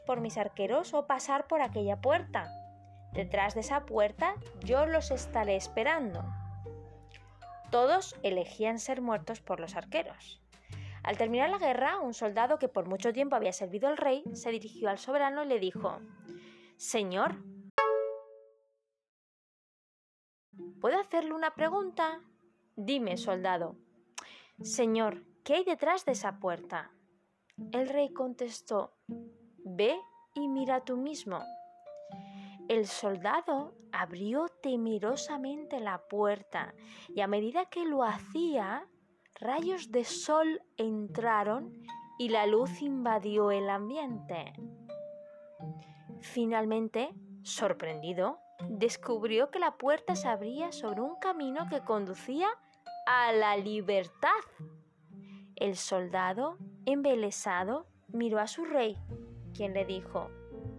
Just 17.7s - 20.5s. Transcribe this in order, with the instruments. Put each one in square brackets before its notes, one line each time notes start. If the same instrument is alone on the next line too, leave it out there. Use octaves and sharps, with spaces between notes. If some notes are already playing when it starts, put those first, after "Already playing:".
[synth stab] A4 C#5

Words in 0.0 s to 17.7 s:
por mis arqueros o pasar por aquella puerta. Detrás de esa puerta yo los estaré esperando. Todos elegían ser muertos por los arqueros. Al terminar la guerra, un soldado que por mucho tiempo había servido al rey se dirigió al soberano y le dijo Señor,